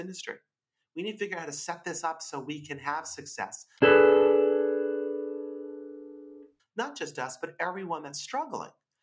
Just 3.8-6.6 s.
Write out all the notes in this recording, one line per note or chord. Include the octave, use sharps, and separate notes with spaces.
D4 G#4 A4 B4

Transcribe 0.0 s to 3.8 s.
industry. We need to figure out how to set this up so we can have success,